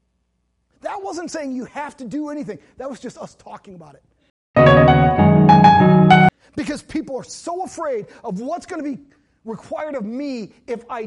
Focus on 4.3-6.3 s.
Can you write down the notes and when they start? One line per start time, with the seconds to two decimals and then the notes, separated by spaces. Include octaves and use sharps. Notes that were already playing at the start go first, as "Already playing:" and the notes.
4.56 D#2 C#3 B3 F#4 D#5
4.66 C#5
4.77 D#5
4.88 F#5
5.18 F#2 D#3 G#3 D#4 G#4
5.49 G#5
5.64 G#5
5.80 D#3 F#3 D#4
6.10 F#5